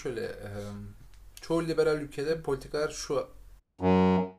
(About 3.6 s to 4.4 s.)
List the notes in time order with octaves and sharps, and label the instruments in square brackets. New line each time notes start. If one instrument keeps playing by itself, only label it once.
[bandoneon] F#2